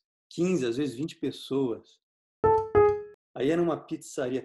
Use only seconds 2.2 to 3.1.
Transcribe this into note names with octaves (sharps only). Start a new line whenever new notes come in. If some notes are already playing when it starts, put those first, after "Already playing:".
A4
G#4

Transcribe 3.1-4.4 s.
Aí era uma pizzaria.